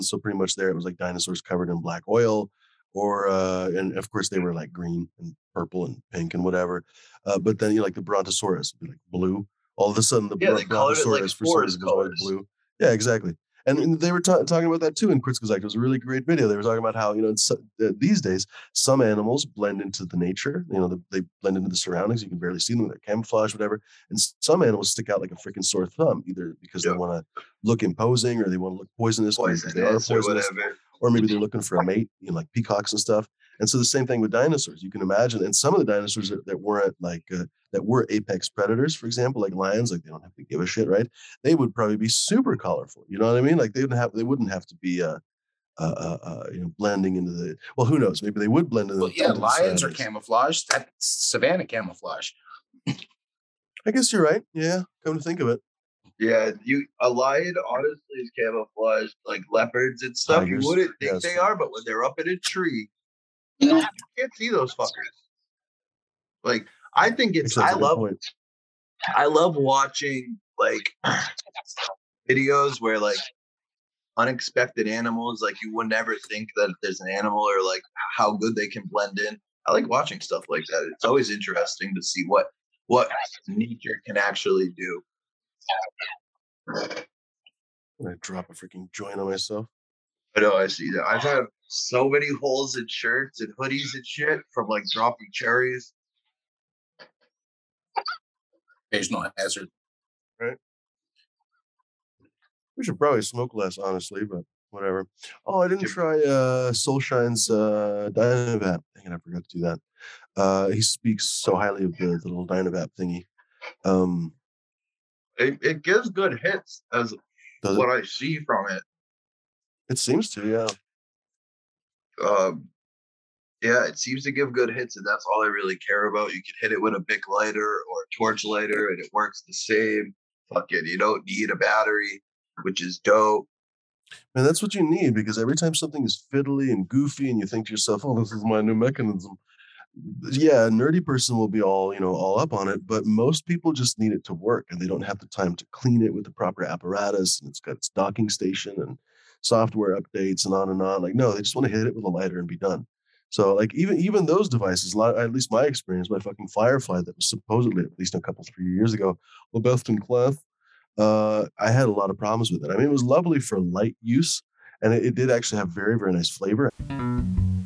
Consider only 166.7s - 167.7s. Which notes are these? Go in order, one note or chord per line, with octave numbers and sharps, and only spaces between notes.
D3
C#3
B2
F#2
F#2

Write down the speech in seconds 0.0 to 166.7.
and so pretty much there it was like dinosaurs covered in black oil, or uh, and of course they were like green and purple and pink and whatever. Uh, but then you know, like the Brontosaurus would be like blue. All of a sudden, the Yeah, colored like Brontosaurus for some reason was blue. Yeah, exactly. And, they were ta- talking about that too in Critical Act. It was a really great video. They were talking about how you know it's, uh, these days some animals blend into the nature. You know, the, they blend into the surroundings. You can barely see them. They're camouflage, whatever. And some animals stick out like a freaking sore thumb, either because Yeah. they want to look imposing or they want to look poisonous, or they are Poisonous or whatever. or maybe they're looking for a mate, you know, like peacocks and stuff. And so the same thing with dinosaurs. You can imagine, and some of the dinosaurs that, that weren't like uh, that were apex predators, for example, like lions, like they don't have to give a shit, right? They would probably be super colorful. You know what I mean? Like they wouldn't have they wouldn't have to be uh, uh, uh, uh you know blending into the. Well, who knows? Maybe they would blend into. Well, the- yeah, into the lions are surroundings. camouflaged. That's savannah camouflage. I guess you're right. Yeah, come to think of it, Yeah, you a lion honestly is camouflaged like leopards and stuff. Tigers, You wouldn't think yes. they are, but when they're up in a tree, you can't see those fuckers. Like I think it's Actually, that's I a good love point. I love watching like videos where like unexpected animals, like you would never think that there's an animal or like how good they can blend in. I like watching stuff like that. It's always interesting to see what what nature can actually do. I'm drop a freaking joint on myself. I know I see that. I've had so many holes in shirts and hoodies and shit from like dropping cherries. Occasional hazard. Right. We should probably smoke less, honestly, but whatever. Oh, I didn't try uh Soulshine's uh Dynavap. Dang it, I forgot to do that. Uh he speaks so highly of the, the little Dynavap thingy. Um It, it gives good hits as does it? what I see from it. It seems to, yeah. Um, yeah, it seems to give good hits, and that's all I really care about. You can hit it with a Bic lighter or a torch lighter, and it works the same. Fuck it, you don't need a battery, which is dope. And that's what you need because every time something is fiddly and goofy and you think to yourself, oh, this is my new mechanism. Yeah, a nerdy person will be all, you know, all up on it, but most people just need it to work and they don't have the time to clean it with the proper apparatus and it's got its docking station and software updates and on and on. Like, no, they just want to hit it with a lighter and be done. So like even even those devices, a lot, at least my experience, my fucking Firefly that was supposedly at least a couple three years ago, the best in class. Uh, I had a lot of problems with it. I mean, it was lovely for light use, and it, it did actually have very very nice flavor.